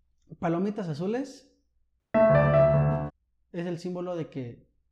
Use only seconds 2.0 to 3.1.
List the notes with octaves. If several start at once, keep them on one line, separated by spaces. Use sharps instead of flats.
A3 E5
D2
D5
D2
E5
D2
D2
D3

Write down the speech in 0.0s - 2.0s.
palomitas azules